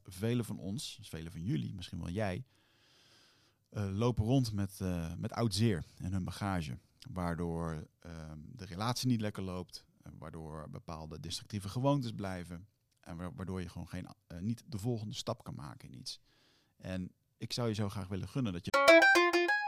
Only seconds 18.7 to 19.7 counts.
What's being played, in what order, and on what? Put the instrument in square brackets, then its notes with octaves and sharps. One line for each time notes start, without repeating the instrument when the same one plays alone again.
[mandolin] C#4
E4
G5
F4
F4
G#5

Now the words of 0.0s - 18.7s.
velen van ons, dus velen van jullie, misschien wel jij, eh, lopen rond met, eh, met oud zeer en hun bagage. Waardoor ehm, de relatie niet lekker loopt, eh, waardoor bepaalde destructieve gewoontes blijven. En wa- waardoor je gewoon geen, niet de volgende stap kan maken in iets. En ik zou je zo graag willen gunnen dat je